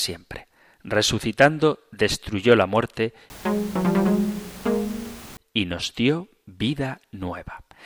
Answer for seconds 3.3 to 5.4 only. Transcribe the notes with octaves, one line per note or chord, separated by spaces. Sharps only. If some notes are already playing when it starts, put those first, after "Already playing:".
F#3 G#3
E3 F#3
F3 G3
F3 G3
F#3 G#3
G#3 A#3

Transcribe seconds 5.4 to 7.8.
y nos dio vida nueva.